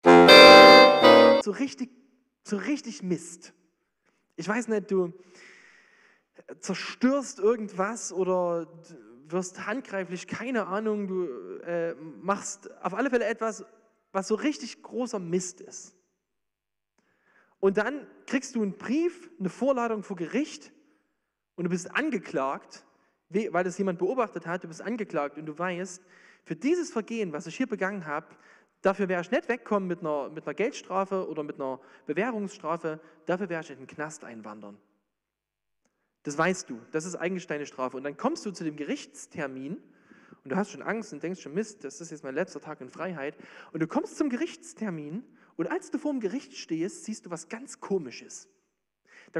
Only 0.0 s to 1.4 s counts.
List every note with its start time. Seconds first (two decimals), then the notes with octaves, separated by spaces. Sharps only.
0.06 F2
0.27 D#3 G3 B3 C4 C5
1.02 A#2 A#3 C#4 D#4 B4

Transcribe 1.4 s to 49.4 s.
so richtig, so richtig Mist. Ich weiß nicht, du zerstörst irgendwas oder wirst handgreiflich, keine Ahnung, du äh, machst auf alle Fälle etwas, was so richtig großer Mist ist. Und dann kriegst du einen Brief, eine Vorladung vor Gericht und du bist angeklagt, weil das jemand beobachtet hat, du bist angeklagt und du weißt, für dieses Vergehen, was ich hier begangen habe, Dafür wäre ich nicht wegkommen mit einer, mit einer Geldstrafe oder mit einer Bewährungsstrafe. Dafür wäre ich in den Knast einwandern. Das weißt du, das ist eigentlich deine Strafe. Und dann kommst du zu dem Gerichtstermin und du hast schon Angst und denkst schon, Mist, das ist jetzt mein letzter Tag in Freiheit. Und du kommst zum Gerichtstermin und als du vor dem Gericht stehst, siehst du was ganz Komisches. Da